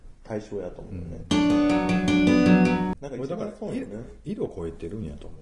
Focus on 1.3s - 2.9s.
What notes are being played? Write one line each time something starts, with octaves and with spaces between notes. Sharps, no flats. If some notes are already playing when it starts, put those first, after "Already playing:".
D4 C#5
B3
F#3
F#3
D4
B3
F#3
F#3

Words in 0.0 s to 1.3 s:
対象やと思うよね。